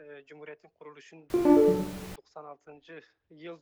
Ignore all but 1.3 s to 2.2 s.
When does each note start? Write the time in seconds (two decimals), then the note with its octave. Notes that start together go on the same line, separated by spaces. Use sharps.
1.34 F4
1.45 D4
1.57 A4
1.68 F#3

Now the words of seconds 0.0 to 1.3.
Cumhuriyet'in kuruluşunun